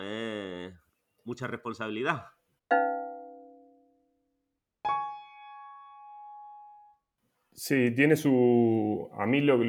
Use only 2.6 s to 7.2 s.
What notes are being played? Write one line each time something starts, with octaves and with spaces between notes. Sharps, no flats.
C#4 D#4 B4 F5
G#5 C#6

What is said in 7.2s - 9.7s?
Sí, tiene su... A mí,